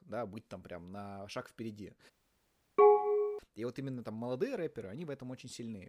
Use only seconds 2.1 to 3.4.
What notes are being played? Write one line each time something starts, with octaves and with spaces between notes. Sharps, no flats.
G#4 F#5 G#5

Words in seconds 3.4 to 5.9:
И вот именно там молодые рэперы, они в этом очень сильны.